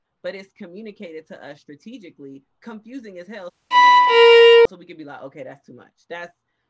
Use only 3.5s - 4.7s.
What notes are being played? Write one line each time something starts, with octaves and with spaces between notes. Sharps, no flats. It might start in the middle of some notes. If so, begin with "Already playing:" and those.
B5
A#4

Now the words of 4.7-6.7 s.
So we could be like, okay, that's too much. That's